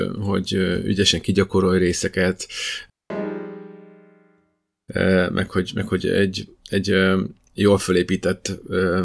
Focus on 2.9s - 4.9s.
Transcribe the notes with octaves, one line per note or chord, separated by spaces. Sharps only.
F3 G3 G#3 D#4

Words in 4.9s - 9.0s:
meg hogy, meg hogy egy, egy jól fölépített,